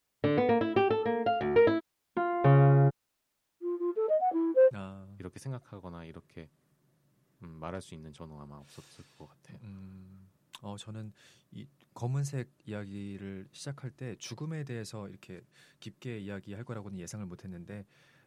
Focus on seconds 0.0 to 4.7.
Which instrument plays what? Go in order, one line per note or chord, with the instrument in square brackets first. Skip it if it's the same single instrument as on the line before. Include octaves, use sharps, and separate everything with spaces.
[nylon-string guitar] D3
B3
A#3
E4
G4
A4
A#3
F5
D2
A#4
E4
[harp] F4
C#3
[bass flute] F4
F4
A4
D#5
F#5
E4
C5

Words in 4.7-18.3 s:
아, 이렇게 생각하거나 이렇게 음, 말할 수 있는 저는 아마 없었을 것 같아요. 음, 어, 저는 이 검은색 이야기를 시작할 때 죽음에 대해서 이렇게 깊게 이야기할 거라고는 예상을 못했는데